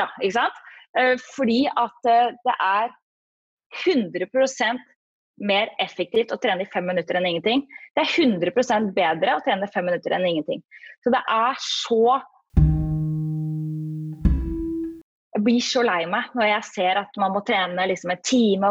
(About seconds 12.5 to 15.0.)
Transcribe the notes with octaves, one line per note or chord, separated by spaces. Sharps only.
D#3
E4